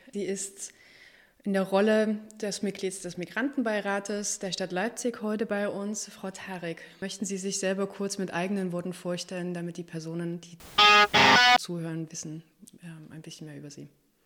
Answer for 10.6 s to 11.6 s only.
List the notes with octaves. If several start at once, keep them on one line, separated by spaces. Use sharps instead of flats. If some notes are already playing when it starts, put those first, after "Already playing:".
G#3
G#2 C3
B3 F#5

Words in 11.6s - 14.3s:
zuhören, wissen ähm, ein bisschen mehr über Sie?